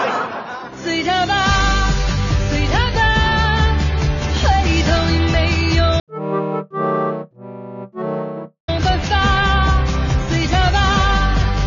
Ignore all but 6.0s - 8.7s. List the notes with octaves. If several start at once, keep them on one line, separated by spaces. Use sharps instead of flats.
D#3 G3 A4
G4
A4
D#3 F#3 A3 G4
B2 G3
D#3 F#3 A3 F#4
D#4
E4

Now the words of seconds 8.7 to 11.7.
办法。随他吧，